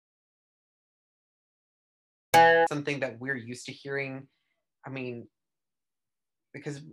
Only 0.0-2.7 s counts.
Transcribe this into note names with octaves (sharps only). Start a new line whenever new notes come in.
E3